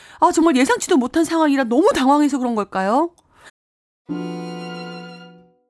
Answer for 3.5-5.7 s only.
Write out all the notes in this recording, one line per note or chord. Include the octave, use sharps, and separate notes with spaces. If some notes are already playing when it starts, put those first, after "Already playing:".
F2 F3 B3 D4 F#4 F6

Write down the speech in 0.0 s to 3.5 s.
아 정말 예상치도 못한 상황이라 너무 당황해서 그런 걸까요?